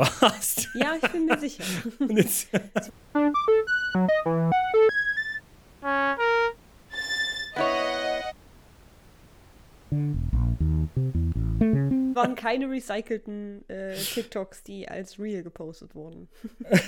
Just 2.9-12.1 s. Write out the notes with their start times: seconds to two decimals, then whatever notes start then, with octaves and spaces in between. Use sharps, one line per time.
3.15 D4
3.34 D6
3.48 A4
3.67 F#6
3.95 F#3
4.08 D#5
4.26 E3
4.52 F#5
4.74 A4
4.89 G#6
5.17 A6
5.85 C#4
6.19 A#4
6.94 A6
7.56 B3 E4 C#5 D#5 F#5
9.92 D3
10.14 E1
10.33 A#1
10.60 D#2
10.96 C3
11.14 E2
11.35 A1
11.61 A3
11.73 C#3
11.91 C4